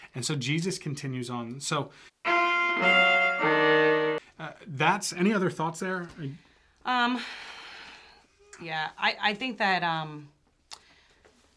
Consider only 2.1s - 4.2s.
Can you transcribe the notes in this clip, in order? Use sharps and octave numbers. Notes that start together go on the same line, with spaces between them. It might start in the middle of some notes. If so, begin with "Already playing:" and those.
F4
F#3 F5
D#3 D4